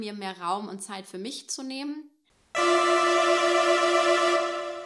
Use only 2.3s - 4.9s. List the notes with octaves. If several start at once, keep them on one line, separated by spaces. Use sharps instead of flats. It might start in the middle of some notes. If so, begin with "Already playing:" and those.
F4 D5 E5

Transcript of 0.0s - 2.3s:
mir mehr Raum und Zeit für mich zu nehmen,